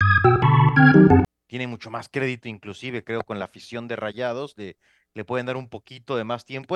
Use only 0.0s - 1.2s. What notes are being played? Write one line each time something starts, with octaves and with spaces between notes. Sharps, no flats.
G2 D#6 G#6
B2 F#4 G5 E6
B2 D3 A5 B5 C#6
D3 C4 G5 F6 G#6
D#3 F#3 D#4 G4
F#2 C4 G#4 F#5 A5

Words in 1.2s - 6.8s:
tiene mucho más crédito, inclusive creo con la afición de Rayados, le, le pueden dar un poquito de más tiempo.